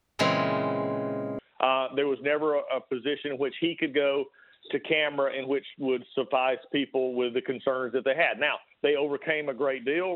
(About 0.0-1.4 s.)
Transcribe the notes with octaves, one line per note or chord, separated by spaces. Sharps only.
A#2 C#3 E3 G#3 C4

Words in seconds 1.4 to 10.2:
uh, there was never a, a position in which he could go to camera in which would suffice people with the concerns that they had. Now, they overcame a great deal.